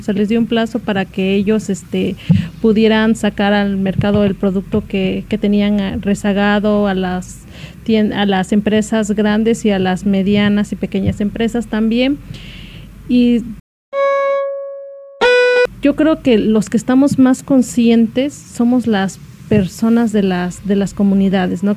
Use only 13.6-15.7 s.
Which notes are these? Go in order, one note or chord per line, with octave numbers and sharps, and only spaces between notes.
C#5
B4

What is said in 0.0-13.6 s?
se les dio un plazo para que ellos este, pudieran sacar al mercado el producto que, que tenían rezagado a las, a las empresas grandes y a las medianas y pequeñas empresas también. Y